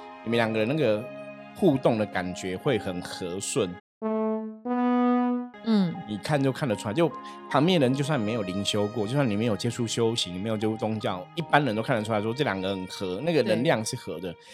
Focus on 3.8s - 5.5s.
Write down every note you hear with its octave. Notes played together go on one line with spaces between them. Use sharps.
A3
B3